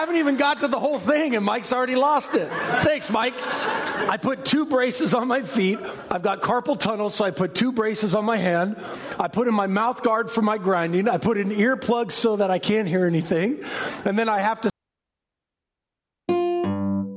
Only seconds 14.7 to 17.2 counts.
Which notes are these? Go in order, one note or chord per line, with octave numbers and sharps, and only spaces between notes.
F4
G2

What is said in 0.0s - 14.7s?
haven't even got to the whole thing, and Mike's already lost it. Thanks, Mike. I put two braces on my feet. I've got carpal tunnel, so I put two braces on my hand. I put in my mouth guard for my grinding. I put in earplugs so that I can't hear anything. And then I have to